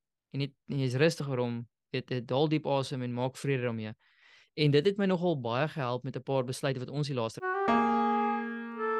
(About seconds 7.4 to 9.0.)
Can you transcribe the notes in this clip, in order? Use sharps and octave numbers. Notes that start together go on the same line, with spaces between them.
F#4
G4
A#3 G#4
A4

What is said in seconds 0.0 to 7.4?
en jy jy's rustig oor weet dit daal diep asem en maak vrede daarmee. En dit het my nogal baie gehelp met 'n paar besluite wat ons die laaste